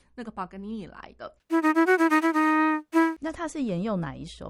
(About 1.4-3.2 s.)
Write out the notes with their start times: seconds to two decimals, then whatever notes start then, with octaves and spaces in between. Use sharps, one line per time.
1.51 E4
1.63 D#4
1.75 E4
1.87 F#4
1.98 E4
2.10 D#4
2.22 E4
2.34 D#4
2.94 E4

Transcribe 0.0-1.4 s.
那个帕格尼尼来的。